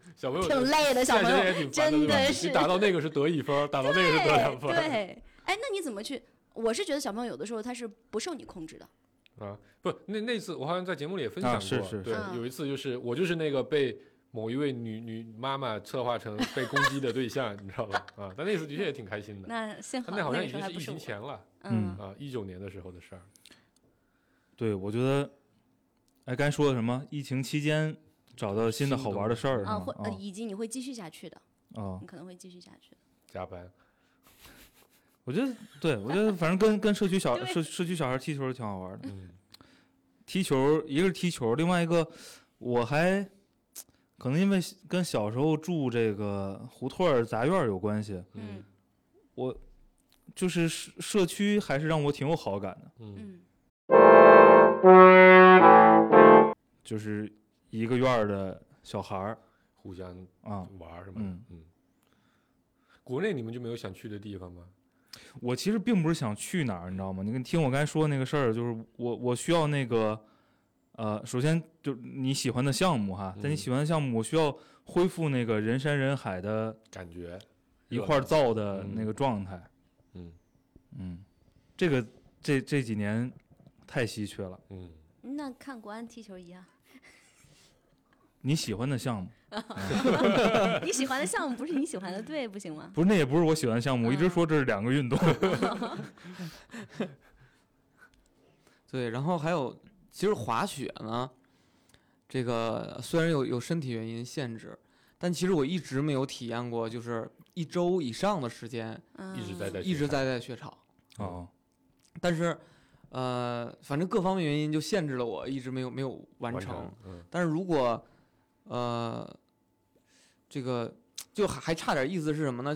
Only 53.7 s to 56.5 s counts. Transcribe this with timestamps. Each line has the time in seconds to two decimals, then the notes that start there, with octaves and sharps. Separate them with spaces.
53.91 A#2 E3 G3 A3 A#4 C5
54.84 F#3
55.60 A2 E3
56.10 A#2 D#3 F3 G3 A3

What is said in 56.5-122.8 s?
就是一个院儿的小孩儿互相啊。玩儿是吗？嗯嗯。国内你们就没有想去的地方吗？我其实并不是想去哪儿，你知道吗？你听我刚才说的那个事儿，就是我我需要那个，呃，首先就你喜欢的项目哈，在你嗯喜欢的项目，我需要恢复那个人山人海的感觉一块儿造的嗯那个状态。嗯嗯，这个这这几年太稀缺了。嗯，那看国安踢球一样。你喜欢的项目，你喜欢的项目不是你喜欢的队，不行吗？不是那也不是我喜欢的项目，我一直嗯说这是两个运动。对，然后还有，其实滑雪呢，这个虽然有有身体原因限制，但其实我一直没有体验过，就是一周以上的时间嗯，一直在在一直在在雪场。哦，但是，呃，反正各方面原因就限制了我，一直没有没有完成。完成。嗯但是如果，呃，这个就还还差点意思是什么呢？